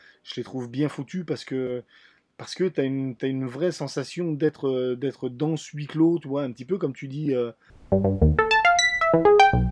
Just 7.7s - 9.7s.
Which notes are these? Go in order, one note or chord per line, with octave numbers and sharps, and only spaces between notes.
G2
G2
D#2
A4
A5
F5
B6
E5
E3
G#4
G5
B1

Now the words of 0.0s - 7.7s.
je les trouve bien foutues parce que parce que t'as une as une vraie sensation d'être d'être dans ce huis clos, tu vois, un petit peu comme tu dis